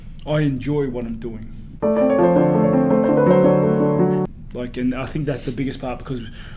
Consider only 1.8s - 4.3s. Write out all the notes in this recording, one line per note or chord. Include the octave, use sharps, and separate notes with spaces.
A3 D5
C4 D5
C#5
F3 C5
D3 C5
A3
C#5
C4
A3 C5
D3 C5
B4
F#3 C5
D3 C#5
A3
D3
F#3